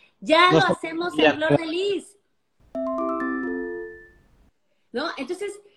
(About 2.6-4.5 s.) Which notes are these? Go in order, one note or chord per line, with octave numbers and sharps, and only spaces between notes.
C4 E5
C6
E4 G4 D6
E6
C4 A6
F4 A4